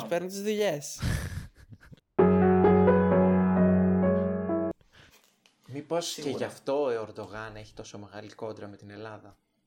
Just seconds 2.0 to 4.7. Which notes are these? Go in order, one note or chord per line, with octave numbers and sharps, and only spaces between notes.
F#2 G#4
F#4
F#2 G#4
B4
F#2 C#5
F#2 D#5
G#3 C#5
E4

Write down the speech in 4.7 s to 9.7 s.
Μήπως και Σίγουρα. γι' αυτό ο Ερντογάν έχει τόσο μεγάλη κόντρα με την Ελλάδα;